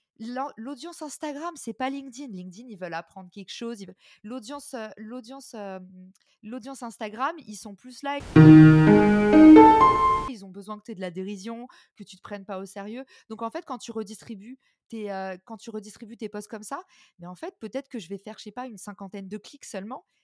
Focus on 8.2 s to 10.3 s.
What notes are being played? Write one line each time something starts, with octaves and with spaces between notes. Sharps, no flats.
D#3
G#3
D#4
A4
C6